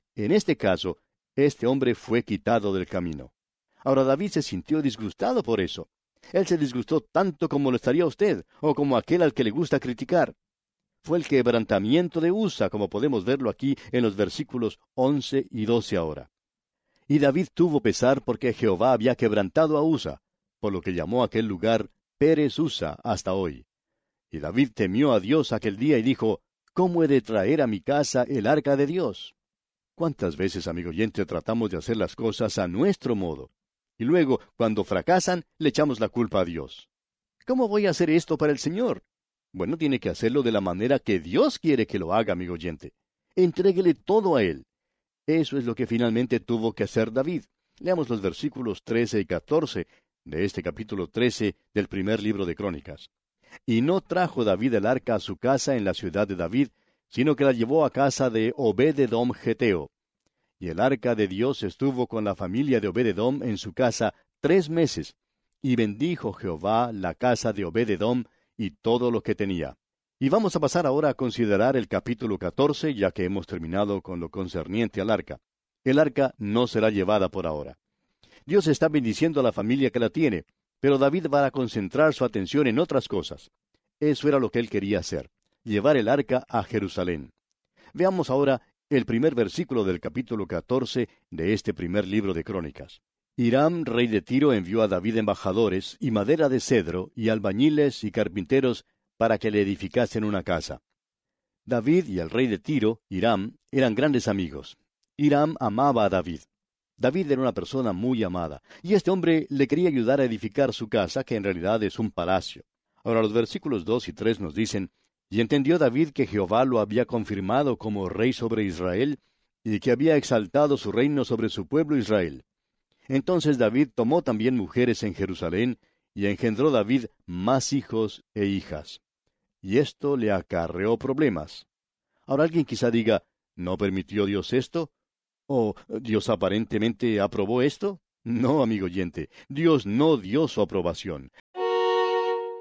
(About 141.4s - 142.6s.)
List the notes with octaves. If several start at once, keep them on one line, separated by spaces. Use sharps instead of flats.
F#4 A#4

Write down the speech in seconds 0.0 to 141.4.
en este caso, este hombre fue quitado del camino. Ahora David se sintió disgustado por eso. Él se disgustó tanto como lo estaría usted, o como aquel al que le gusta criticar. Fue el quebrantamiento de Usa, como podemos verlo aquí en los versículos once y doce ahora. Y David tuvo pesar porque Jehová había quebrantado a Usa, por lo que llamó aquel lugar Pérez Usa hasta hoy. Y David temió a Dios aquel día y dijo, ¿Cómo he de traer a mi casa el arca de Dios? ¿Cuántas veces, amigo oyente, tratamos de hacer las cosas a nuestro modo? Y luego, cuando fracasan, le echamos la culpa a Dios. ¿Cómo voy a hacer esto para el Señor? Bueno, tiene que hacerlo de la manera que Dios quiere que lo haga, amigo oyente. Entréguele todo a Él. Eso es lo que finalmente tuvo que hacer David. Leamos los versículos 13 y 14 de este capítulo 13 del primer libro de Crónicas. Y no trajo David el arca a su casa en la ciudad de David, sino que la llevó a casa de Obededom Geteo. Y el arca de Dios estuvo con la familia de Obededom en su casa tres meses, y bendijo Jehová la casa de Obededom y todo lo que tenía. Y vamos a pasar ahora a considerar el capítulo 14, ya que hemos terminado con lo concerniente al arca. El arca no será llevada por ahora. Dios está bendiciendo a la familia que la tiene, pero David va a concentrar su atención en otras cosas. Eso era lo que él quería hacer llevar el arca a Jerusalén. Veamos ahora el primer versículo del capítulo 14 de este primer libro de Crónicas. Hiram, rey de Tiro, envió a David embajadores y madera de cedro y albañiles y carpinteros para que le edificasen una casa. David y el rey de Tiro, Hiram, eran grandes amigos. Hiram amaba a David. David era una persona muy amada, y este hombre le quería ayudar a edificar su casa, que en realidad es un palacio. Ahora los versículos 2 y 3 nos dicen, y entendió David que Jehová lo había confirmado como rey sobre Israel, y que había exaltado su reino sobre su pueblo Israel. Entonces David tomó también mujeres en Jerusalén, y engendró David más hijos e hijas. Y esto le acarreó problemas. Ahora alguien quizá diga, ¿no permitió Dios esto? ¿O Dios aparentemente aprobó esto? No, amigo oyente, Dios no dio su aprobación.